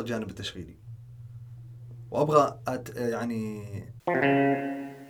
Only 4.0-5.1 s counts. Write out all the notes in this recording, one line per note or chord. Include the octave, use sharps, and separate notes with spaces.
F3
C3
C#3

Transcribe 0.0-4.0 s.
الجانب التشغيلي. وأبغى أت يعني